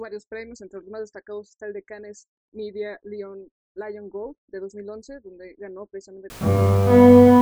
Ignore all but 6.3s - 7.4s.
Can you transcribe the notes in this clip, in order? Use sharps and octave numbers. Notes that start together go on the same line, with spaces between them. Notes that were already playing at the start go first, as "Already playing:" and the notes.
G2
B3